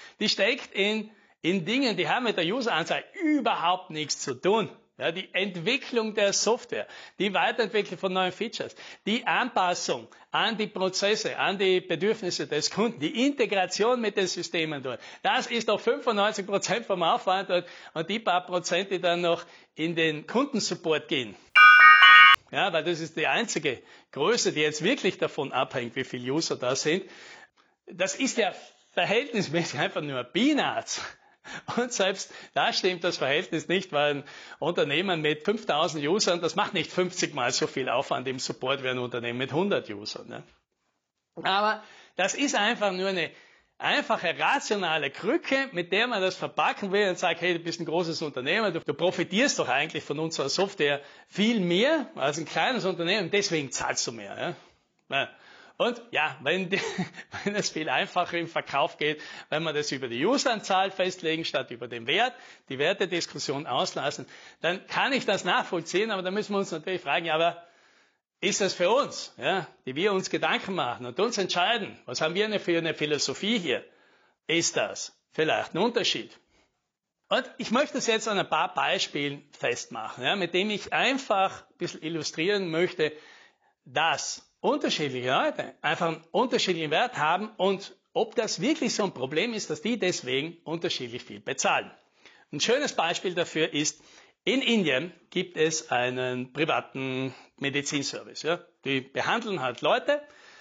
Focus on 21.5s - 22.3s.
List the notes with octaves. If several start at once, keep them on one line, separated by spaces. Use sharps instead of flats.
D#6 F#6 G6 D7 F7
D#6 F#6 G#6 A#6 C#7
C#6 F#6 C7 D7 F7 F#7
C#7 F7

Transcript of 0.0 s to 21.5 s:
die steckt in, in Dingen, die haben mit der Useranzahl überhaupt nichts zu tun. Ja, die Entwicklung der Software, die Weiterentwicklung von neuen Features, die Anpassung an die Prozesse, an die Bedürfnisse des Kunden, die Integration mit den Systemen dort. Das ist doch 95 Prozent vom Aufwand und, und die paar Prozent, die dann noch in den Kundensupport gehen.